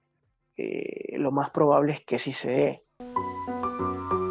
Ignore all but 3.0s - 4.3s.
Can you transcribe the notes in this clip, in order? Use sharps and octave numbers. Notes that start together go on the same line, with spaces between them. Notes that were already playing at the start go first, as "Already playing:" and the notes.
Already playing: B3
F#2 B5
B3
D6
F#2
F#3 D6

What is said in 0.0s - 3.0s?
eh, lo más probable es que sí se dé.